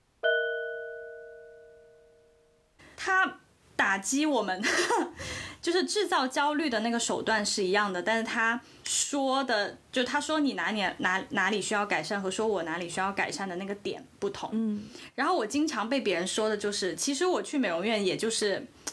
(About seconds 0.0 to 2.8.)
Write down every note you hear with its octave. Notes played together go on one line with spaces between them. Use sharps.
A#4 D#5 E5 F#6 G7